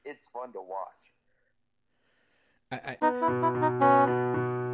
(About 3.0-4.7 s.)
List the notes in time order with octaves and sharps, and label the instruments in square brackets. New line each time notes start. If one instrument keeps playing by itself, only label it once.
[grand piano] B3 [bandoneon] D#4
[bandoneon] E4
[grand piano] B2
[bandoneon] E4
[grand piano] B2
[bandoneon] D#4
[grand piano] B3 [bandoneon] C#4
[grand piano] B2
B2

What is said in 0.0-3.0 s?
it's fun to watch. I,